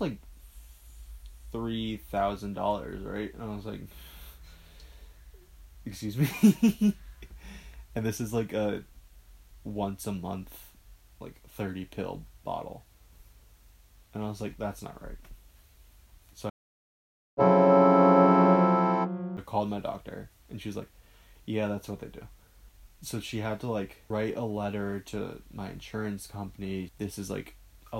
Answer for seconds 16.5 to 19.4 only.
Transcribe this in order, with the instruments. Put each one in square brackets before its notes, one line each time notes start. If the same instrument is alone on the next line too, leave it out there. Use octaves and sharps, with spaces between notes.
[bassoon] C#3 [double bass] F3 F#3 [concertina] C4 E4 A4 [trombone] C#4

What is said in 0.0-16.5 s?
like three thousand dollars, right?" And I was like, "Excuse me." and this is like a once a month like 30 pill bottle. And I was like, that's not right. So